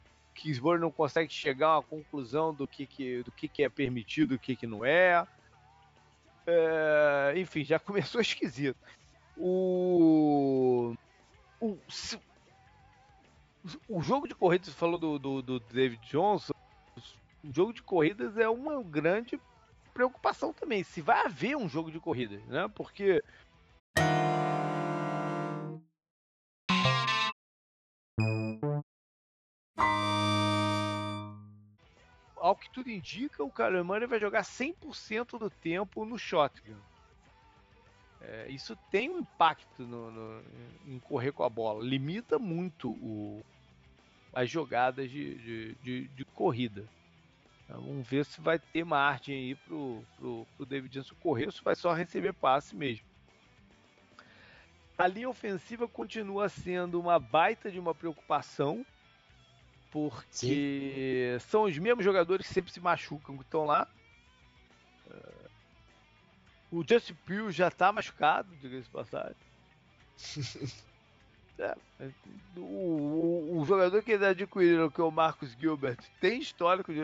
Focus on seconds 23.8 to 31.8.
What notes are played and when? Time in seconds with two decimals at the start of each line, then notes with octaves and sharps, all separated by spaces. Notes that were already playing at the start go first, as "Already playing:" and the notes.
23.97 D3 D#3 F3 G3 F4 D#5 E5 F#5
26.70 B2 F#3 C#4 C6
26.85 C3 A#3 D6
27.08 A3 A4 C6
28.18 A2 D#7
28.63 D3
29.79 G#2 D#4 A#5 C6 D6 B6